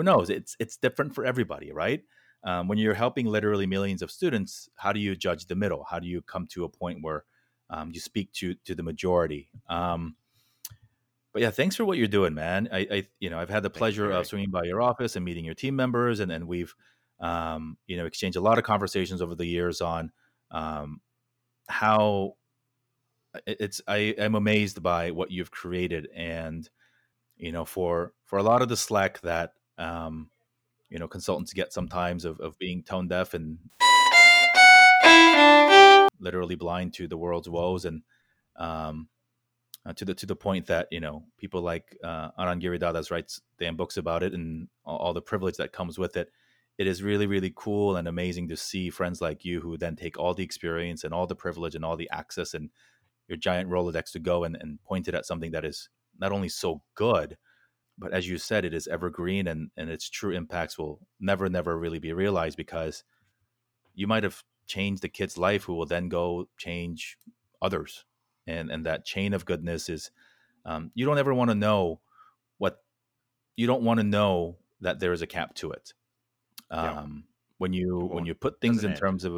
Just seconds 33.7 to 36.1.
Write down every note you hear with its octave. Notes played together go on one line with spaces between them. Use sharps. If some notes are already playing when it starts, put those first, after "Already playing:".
B5
F5
F#5
E4 F5
D4
G4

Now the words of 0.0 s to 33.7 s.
knows? It's it's different for everybody, right? Um, when you're helping literally millions of students, how do you judge the middle? How do you come to a point where um, you speak to to the majority? Um, but yeah, thanks for what you're doing, man. I, I you know I've had the pleasure of swinging by your office and meeting your team members, and and we've um, you know, exchange a lot of conversations over the years on um, how it's. I am amazed by what you've created, and you know, for for a lot of the slack that um, you know consultants get sometimes of, of being tone deaf and